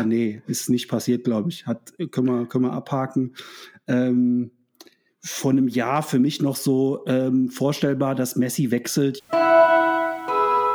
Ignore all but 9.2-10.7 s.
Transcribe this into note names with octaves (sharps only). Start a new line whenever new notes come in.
E4 E5 F#5
G#4 B4 E6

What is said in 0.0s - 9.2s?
nee, ist nicht passiert, glaube ich. Hat, können wir, können wir abhaken. Ähm, vor einem Jahr für mich noch so ähm, vorstellbar, dass Messi wechselt.